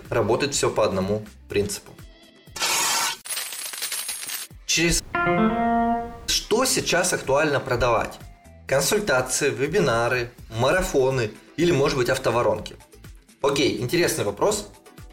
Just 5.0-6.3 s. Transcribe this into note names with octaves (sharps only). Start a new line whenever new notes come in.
F4
F3
A3
A#3